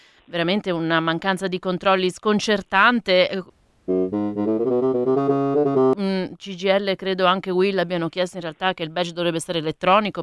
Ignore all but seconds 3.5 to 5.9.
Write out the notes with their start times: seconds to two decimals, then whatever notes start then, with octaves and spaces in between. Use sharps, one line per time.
3.88 F#2
4.12 G#2
4.36 G#2
4.46 A2
4.59 A#2
4.65 C3
4.70 B2
4.82 C3
4.93 B2
5.06 C3
5.16 C#3
5.28 C#3
5.55 D3
5.65 C#3
5.76 C3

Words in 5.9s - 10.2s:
Mm, CGL, credo anche Will abbiano chiesto in realtà che il badge dovrebbe essere elettronico